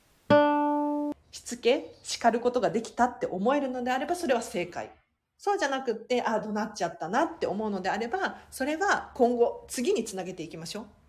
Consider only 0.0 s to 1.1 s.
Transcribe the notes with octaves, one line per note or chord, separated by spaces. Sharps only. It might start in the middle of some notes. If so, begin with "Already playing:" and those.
D4